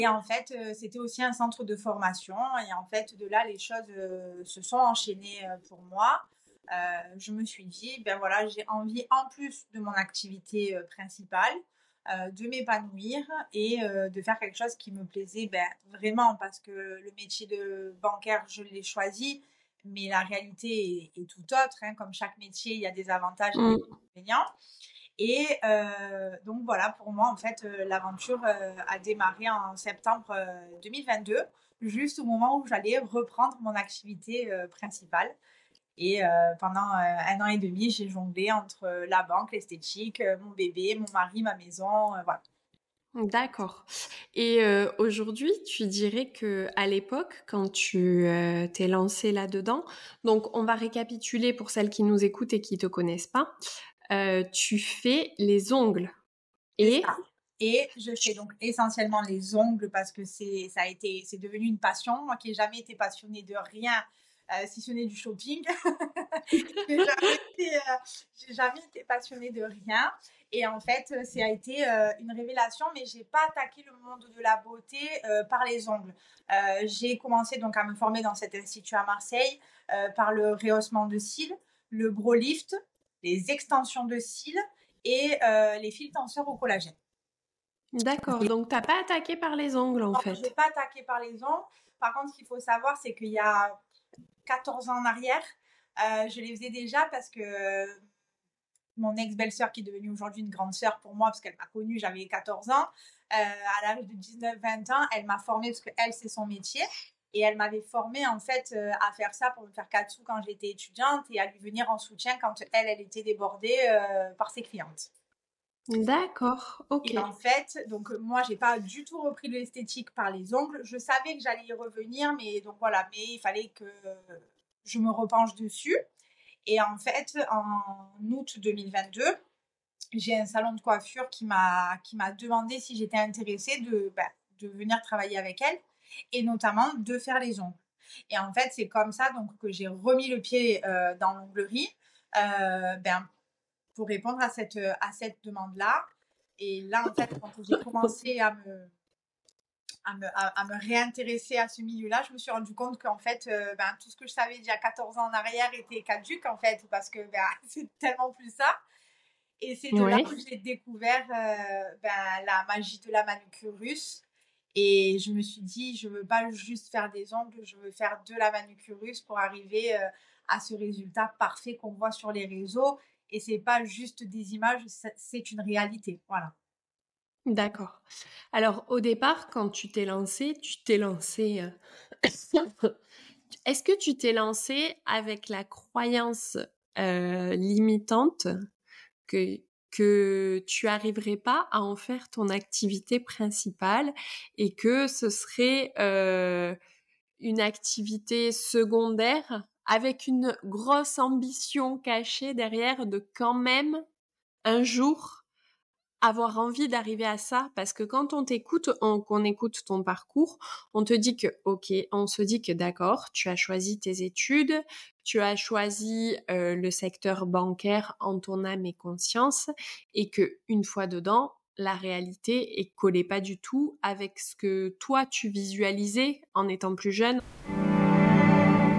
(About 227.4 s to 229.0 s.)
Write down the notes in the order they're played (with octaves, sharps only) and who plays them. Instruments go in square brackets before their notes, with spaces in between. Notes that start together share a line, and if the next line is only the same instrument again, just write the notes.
[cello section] A2 E3 G3 D4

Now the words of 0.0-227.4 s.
Et en fait, c'était aussi un centre de formation. Et en fait, de là, les choses se sont enchaînées pour moi. je me suis dit, ben voilà, j'ai envie, en plus de mon activité principale, euh, de m'épanouir et euh, de faire quelque chose qui me plaisait ben, vraiment parce que le métier de bancaire, je l'ai choisi, mais la réalité est, tout autre. Hein. Comme chaque métier, il y a des avantages et des mm. inconvénients. Et euh, donc voilà, pour moi, en fait, l'aventure a démarré en septembre 2022, juste au moment où j'allais reprendre mon activité principale. Et euh, pendant euh, un an et demi, j'ai jonglé entre euh, la banque, l'esthétique, mon bébé, mon mari, ma maison, voilà. D'accord. Et aujourd'hui, tu dirais que à l'époque, quand tu t'es lancé là-dedans, donc on va récapituler pour celles qui nous écoutent et qui te connaissent pas. tu fais les ongles et et je fais donc essentiellement les ongles parce que c'est ça a été c'est devenu une passion. Moi qui n'ai jamais été passionnée de rien euh, si ce n'est du shopping. j'ai jamais, euh, jamais, été passionnée de rien. Et en fait, ça a été euh, une révélation, mais j'ai pas attaqué le monde de la beauté par les ongles. j'ai commencé donc à me former dans cet institut à Marseille par le rehaussement de cils, le brow lift, les extensions de cils et les fils tenseurs au collagène. D'accord, donc tu n'as pas attaqué par les ongles en fait. Je n'ai pas attaqué par les ongles. Par contre, ce qu'il faut savoir, c'est qu'il y a 14 ans en arrière. Euh, je les faisais déjà parce que mon ex-belle-sœur, qui est devenue aujourd'hui une grande sœur pour moi, parce qu'elle m'a connue, j'avais 14 ans, euh, à l'âge de 19-20 ans, elle m'a formée parce qu'elle, c'est son métier. Et elle m'avait formée en fait euh, à faire ça pour me faire sous quand j'étais étudiante et à lui venir en soutien quand elle, elle était débordée euh, par ses clientes. D'accord, ok. Et en fait, donc moi, j'ai pas du tout repris l'esthétique par les ongles. Je savais que j'allais y revenir, mais donc voilà, mais il fallait que je me repenche dessus. Et en fait, en août 2022, j'ai un salon de coiffure qui m'a qui m'a demandé si j'étais intéressée de bah, de venir travailler avec elle et notamment de faire les ongles. Et en fait, c'est comme ça donc que j'ai remis le pied euh, dans l'onglerie euh, ben, pour répondre à cette à cette demande là. Et là, en fait, quand j'ai commencé à me à me, à, me, réintéresser à ce milieu-là, je me suis rendu compte qu'en fait, euh, ben, tout ce que je savais il y a 14 ans en arrière était caduque, en fait, parce que ben, c'est tellement plus ça. Et c'est de là que j'ai découvert euh, ben, la magie de la manucure russe. Et je me suis dit, je veux pas juste faire des ongles, je veux faire de la manucure russe pour arriver euh, à ce résultat parfait qu'on voit sur les réseaux. Et c'est pas juste des images, c'est une réalité. Voilà. D'accord. Alors, au départ, quand tu t'es lancé, tu t'es lancé. Euh, est-ce que tu t'es lancé avec la croyance euh, limitante que que tu arriverais pas à en faire ton activité principale et que ce serait euh, une activité secondaire avec une grosse ambition cachée derrière de quand même un jour avoir envie d'arriver à ça. Parce que quand on t'écoute, qu'on écoute ton parcours, on te dit que ok, on se dit que d'accord, tu as choisi tes études, tu as choisi euh, le secteur bancaire en ton âme et conscience et que une fois dedans, la réalité est collée pas du tout avec ce que toi tu visualisais en étant plus jeune,